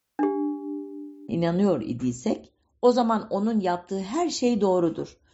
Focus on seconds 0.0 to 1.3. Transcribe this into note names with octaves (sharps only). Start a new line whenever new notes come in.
D4 G4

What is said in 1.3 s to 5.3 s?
inanıyor idiysek o zaman onun yaptığı her şey doğrudur.